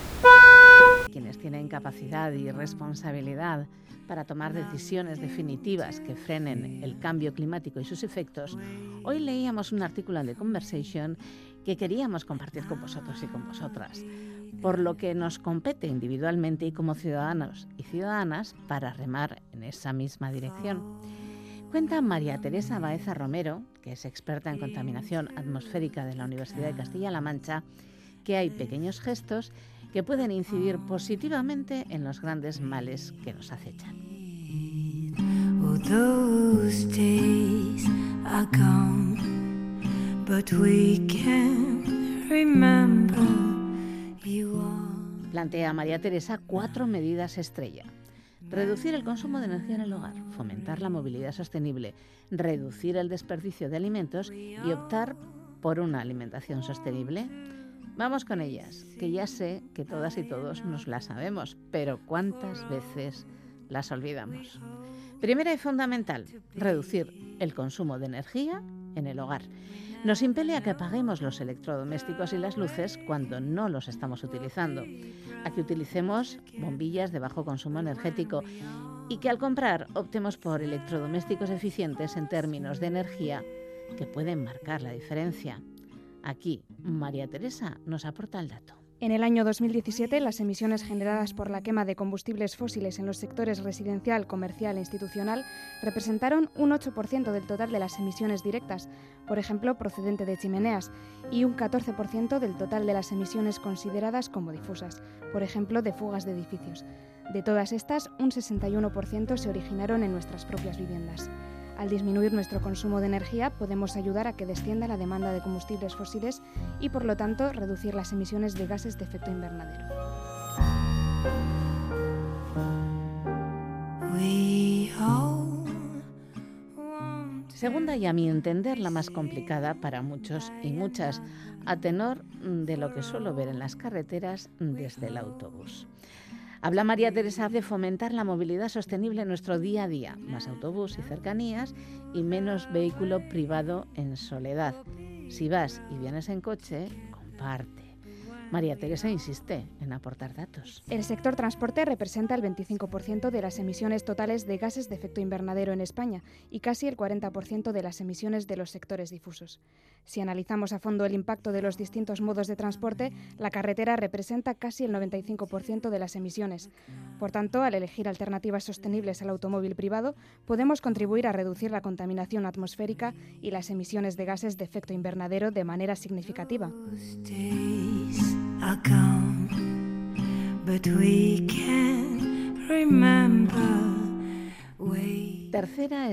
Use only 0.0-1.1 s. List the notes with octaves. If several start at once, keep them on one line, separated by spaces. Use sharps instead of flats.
B4